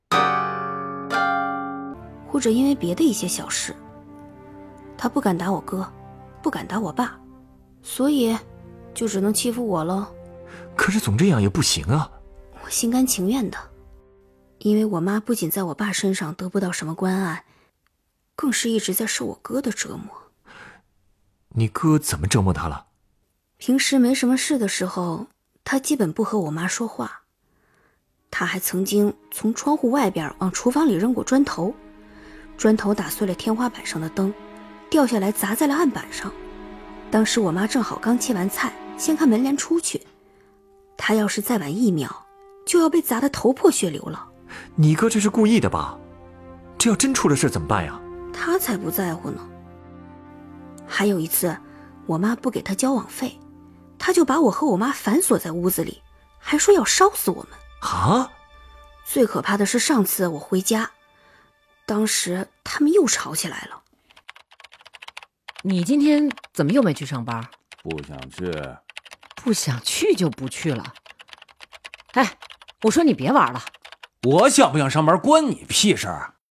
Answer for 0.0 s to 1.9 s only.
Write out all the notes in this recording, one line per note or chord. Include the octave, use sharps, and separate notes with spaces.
F#2 C#3 G4 D5 F#5 D#6
D5 F5 G5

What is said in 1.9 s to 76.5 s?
或者因为别的一些小事。她不敢打我哥，不敢打我爸，所以就只能欺负我喽。可是总这样也不行啊！我心甘情愿的，因为我妈不仅在我爸身上得不到什么关爱，更是一直在受我哥的折磨。你哥怎么折磨他了？平时没什么事的时候，他基本不和我妈说话。他还曾经从窗户外边往厨房里扔过砖头，砖头打碎了天花板上的灯，掉下来砸在了案板上。当时我妈正好刚切完菜，掀开门帘出去，他要是再晚一秒，就要被砸得头破血流了。你哥这是故意的吧？这要真出了事怎么办呀？他才不在乎呢。还有一次，我妈不给他交网费。他就把我和我妈反锁在屋子里，还说要烧死我们啊！最可怕的是上次我回家，当时他们又吵起来了。你今天怎么又没去上班？不想去。不想去就不去了。哎，我说你别玩了。我想不想上班关你屁事儿？